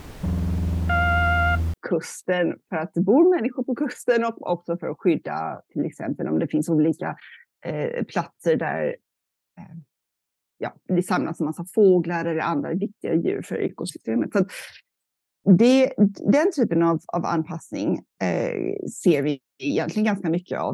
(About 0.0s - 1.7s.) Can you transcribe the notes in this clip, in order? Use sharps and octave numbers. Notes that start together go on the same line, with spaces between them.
E2 F#3
F5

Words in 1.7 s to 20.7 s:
kusten för att det bor människor på kusten och också för att skydda till exempel om det finns olika eh, platser där eh, ja, det samlas en massa fåglar eller andra viktiga djur för ekosystemet. Så det, den typen av, av anpassning eh, ser vi egentligen ganska mycket av.